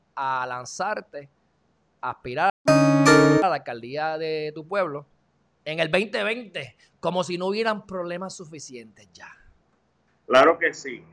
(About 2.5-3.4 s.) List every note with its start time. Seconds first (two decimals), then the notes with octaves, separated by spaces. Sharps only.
2.68 D3 C#4 D#4
3.06 D#4 A4 A#4 A5 D6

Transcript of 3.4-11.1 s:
a la alcaldía de tu pueblo en el 2020, como si no hubieran problemas suficientes ya. Claro que sí.